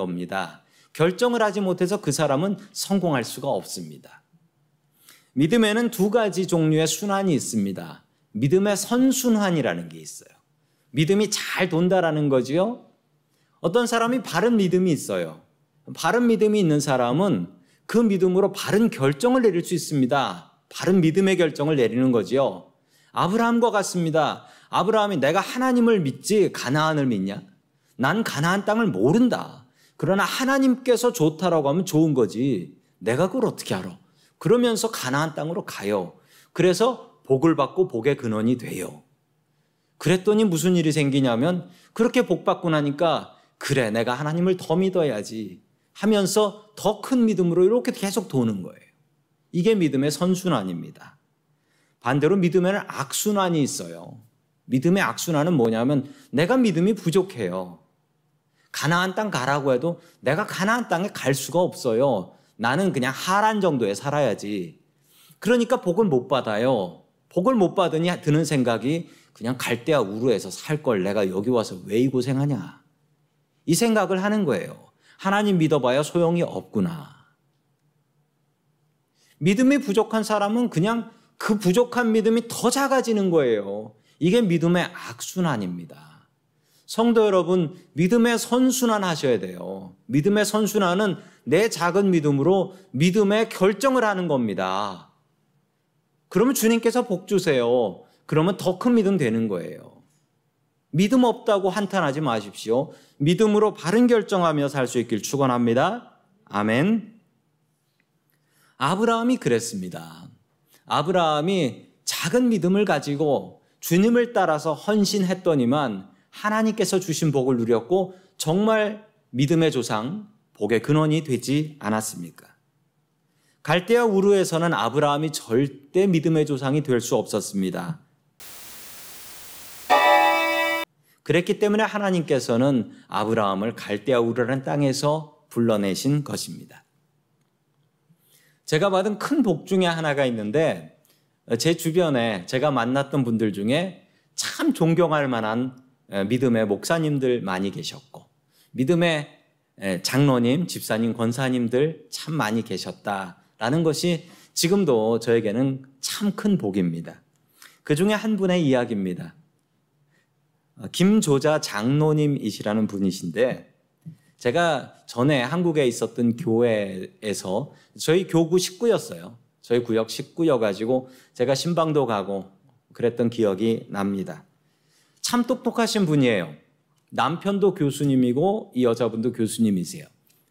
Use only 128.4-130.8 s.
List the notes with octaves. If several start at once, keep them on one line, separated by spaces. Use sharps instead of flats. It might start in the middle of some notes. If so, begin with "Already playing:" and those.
E4 F#4 G#4 D5